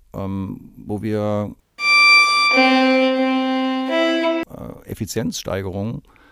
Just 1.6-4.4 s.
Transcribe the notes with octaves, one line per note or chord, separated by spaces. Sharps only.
D6
C4
C4
E4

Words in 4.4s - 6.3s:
äh, Effizienzsteigerungen,